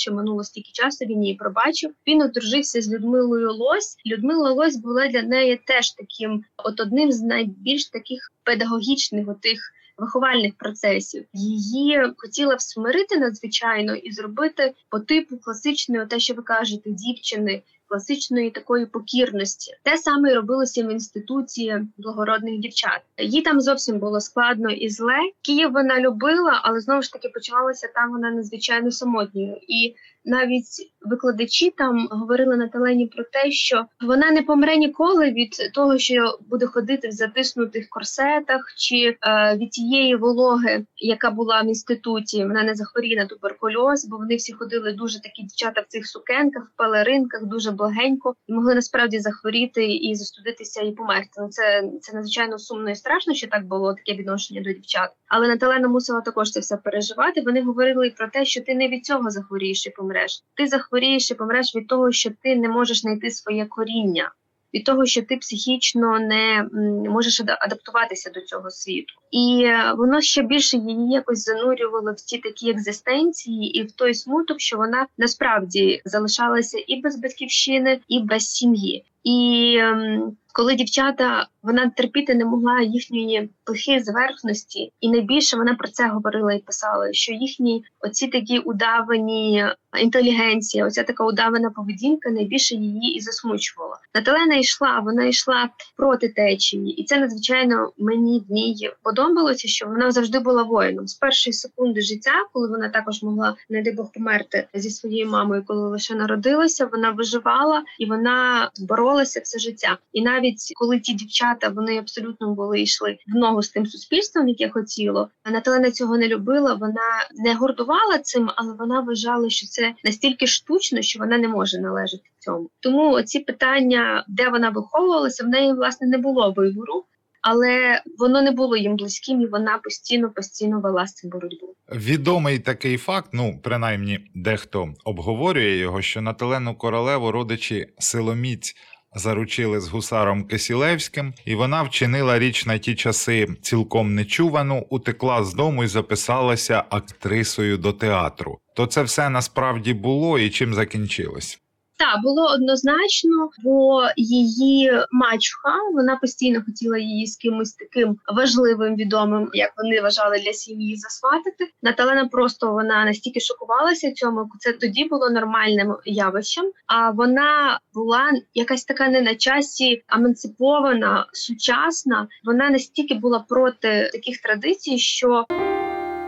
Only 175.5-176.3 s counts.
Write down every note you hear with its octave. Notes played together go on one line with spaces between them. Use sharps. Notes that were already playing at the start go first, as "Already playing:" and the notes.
Already playing: D#4 F4
G4